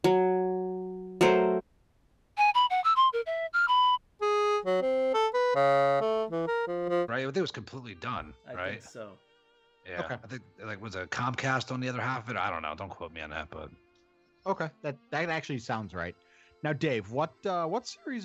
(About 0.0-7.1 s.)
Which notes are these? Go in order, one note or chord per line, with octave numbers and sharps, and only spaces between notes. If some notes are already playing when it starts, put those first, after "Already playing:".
F#3
F#3 A3 A#4 C5
G#5
B5
F#5
E6
C6
A#4
E5
F6
B5
G#4
F#3
C4
A4
B4
C#3
A3
E3
A#4
F3
F3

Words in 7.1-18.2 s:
right? I think it was completely done, I right? think so. Yeah. Okay. I think like was a Comcast on the other half of it? I don't know. Don't quote me on that, but Okay, that that actually sounds right. Now, Dave, what uh, what series